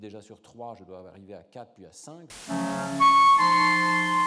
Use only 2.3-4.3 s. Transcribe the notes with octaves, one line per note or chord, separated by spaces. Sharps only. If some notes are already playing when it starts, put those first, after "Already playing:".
C#3 F3 F#3 A3 C#4
C#6
F3 D#4 A5 C6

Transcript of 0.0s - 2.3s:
déjà sur 3, je dois arriver à 4 puis à 5,